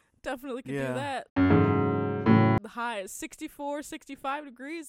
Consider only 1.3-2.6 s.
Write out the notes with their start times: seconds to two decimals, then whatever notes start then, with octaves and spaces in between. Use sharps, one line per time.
1.36 F#2
1.50 E2 G#2 C#3 F#3 A3 C#4
2.26 E2 A2 C#3 F#3 A3 C#4